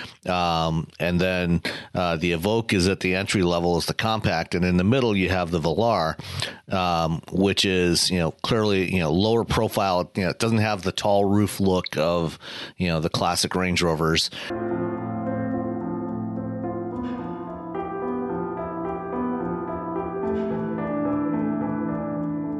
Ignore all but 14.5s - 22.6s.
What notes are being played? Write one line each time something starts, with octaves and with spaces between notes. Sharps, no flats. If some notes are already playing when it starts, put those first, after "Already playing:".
Already playing: A2 C4 F4
F3
A2
C4
F4
F3
A2
C4
F4
B3
F3
E4
G4
B3
F3
E4
G4
B3
F3
E4
G4
A3
E3
D4
E3
A3
E3
D4
E3
A3